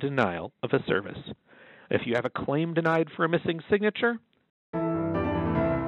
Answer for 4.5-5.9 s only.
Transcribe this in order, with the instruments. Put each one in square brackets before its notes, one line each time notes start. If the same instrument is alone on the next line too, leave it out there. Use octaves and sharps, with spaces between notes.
[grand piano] E3 E4 A4
G2
E2 D4 G4
D4 G4
E3
A3 D4
C2 C4 E4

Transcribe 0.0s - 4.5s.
denial of a service. If you have a claim denied for a missing signature,